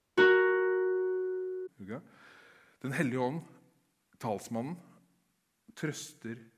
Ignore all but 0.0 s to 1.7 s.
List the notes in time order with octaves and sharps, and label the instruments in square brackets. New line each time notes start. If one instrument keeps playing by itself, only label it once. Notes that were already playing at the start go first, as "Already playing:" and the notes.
[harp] F#4 A#4